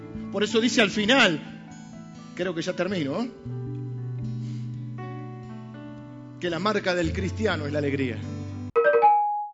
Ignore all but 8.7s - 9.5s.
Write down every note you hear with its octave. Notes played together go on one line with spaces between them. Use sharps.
A#4
D5
A#4
G#5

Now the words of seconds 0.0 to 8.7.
Por eso dice al final, creo que ya termino, ¿eh? que la marca del cristiano es la alegría.